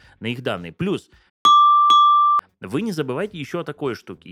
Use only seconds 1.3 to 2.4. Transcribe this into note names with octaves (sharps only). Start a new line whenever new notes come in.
D6
D6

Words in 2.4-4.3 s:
вы не забывайте еще о такой штуке.